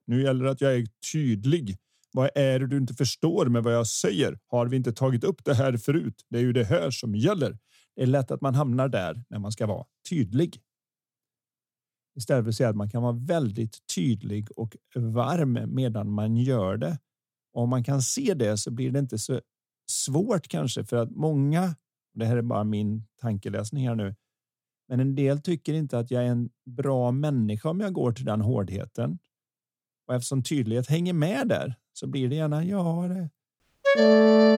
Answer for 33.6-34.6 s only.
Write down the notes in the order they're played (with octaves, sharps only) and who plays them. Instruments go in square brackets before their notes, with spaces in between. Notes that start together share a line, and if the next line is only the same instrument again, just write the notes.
[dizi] C#5
[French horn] A3 [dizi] D5